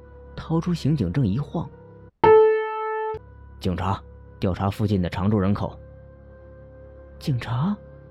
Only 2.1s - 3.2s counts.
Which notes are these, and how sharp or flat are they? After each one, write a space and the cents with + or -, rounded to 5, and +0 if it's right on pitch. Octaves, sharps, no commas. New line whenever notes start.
A4 -15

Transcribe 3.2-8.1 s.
：“警察，调查附近的常住人口。”警察，